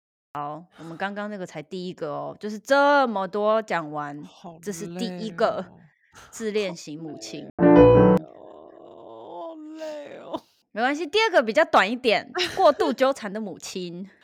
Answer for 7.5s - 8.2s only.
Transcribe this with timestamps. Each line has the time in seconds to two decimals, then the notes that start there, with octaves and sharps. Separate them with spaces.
7.59 D3 F3 A3 D4
7.76 A#1 B4
7.94 D#3 F#3 A3